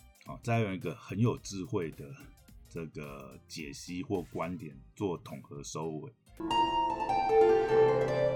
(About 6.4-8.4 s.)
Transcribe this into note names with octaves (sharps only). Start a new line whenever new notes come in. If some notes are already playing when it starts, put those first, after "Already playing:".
Already playing: F3 A3 E4
A#5
A5
A5
G5
A4
F4
G4
C3 E3 G3 C4 A4
C5
E5
D5